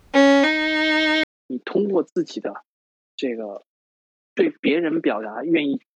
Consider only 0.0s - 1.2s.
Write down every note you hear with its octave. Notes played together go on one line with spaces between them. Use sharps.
C#4
D#4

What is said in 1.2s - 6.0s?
你通过自己的这个对别人表达愿意。